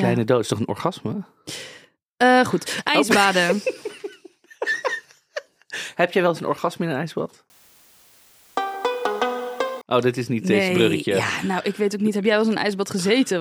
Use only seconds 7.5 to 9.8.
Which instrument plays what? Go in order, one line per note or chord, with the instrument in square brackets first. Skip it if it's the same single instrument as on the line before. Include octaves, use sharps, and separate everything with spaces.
[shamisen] G4
B4
G#3
B3
C5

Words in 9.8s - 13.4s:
Oh, dit is niet deze Nee, bruggetje. Ja, nou, ik weet ook niet. Heb jij wel eens in een ijsbad gezeten?